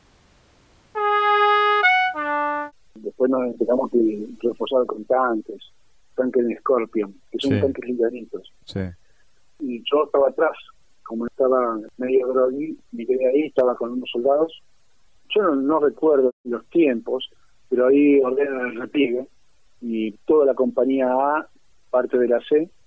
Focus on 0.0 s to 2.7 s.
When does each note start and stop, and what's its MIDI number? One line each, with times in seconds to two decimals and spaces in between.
0.95 1.82 68
1.83 2.07 78
2.14 2.66 62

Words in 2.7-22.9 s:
Después nos enteramos que reforzaron con tanques, tanques de Scorpion, que son tanques livianitos. Y yo estaba atrás, como estaba medio groggy, me quedé ahí, estaba con unos soldados. Yo no, recuerdo los tiempos, pero ahí ordenan el repliegue y toda la compañía A, parte de la C,